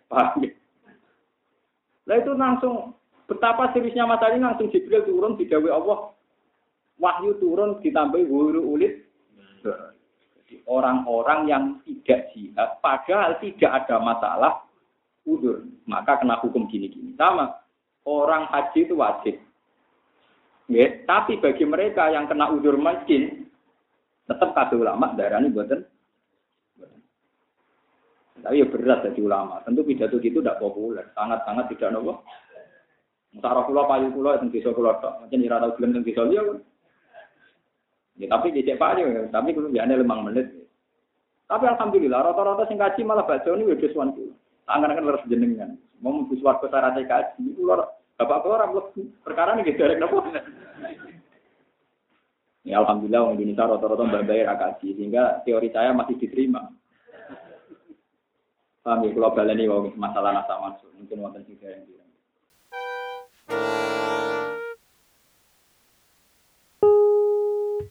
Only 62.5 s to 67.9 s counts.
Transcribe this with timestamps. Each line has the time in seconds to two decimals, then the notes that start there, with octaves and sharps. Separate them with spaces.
62.73 B4 G5
63.50 A2 D#3 A#3 D4 A#4
66.83 G#4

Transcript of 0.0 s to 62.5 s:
Paham ya? Lah itu langsung betapa seriusnya masalah ini langsung Jibril turun digawe Allah wahyu turun ditambahi wuru ulit orang-orang yang tidak jihad padahal tidak ada masalah udur maka kena hukum gini-gini sama orang haji itu wajib. Ya, tapi bagi mereka yang kena udur miskin tetap kasih ulama darah ini buatan. Tapi ya berat jadi ulama. Tentu pidato gitu tidak populer. Sangat-sangat tidak nopo. Musara kula payu kula teng desa kula tok, macam ora tau gelem teng desa liya. Ya, tapi cek payu, tapi kudu biane lemang menit. Tapi alhamdulillah rata-rata sing kaji malah baca ini wis suwan kula. Tangan kan harus jenengan. Mau mlebu swarga syarat kaji itu bapak kula ora perkara niki derek napa. Ya alhamdulillah orang Indonesia rata-rata mbak bayar kaji sehingga teori saya masih diterima. Paham ya, kalau baleni masalah nasa masuk, mungkin wonten sing yang bilang.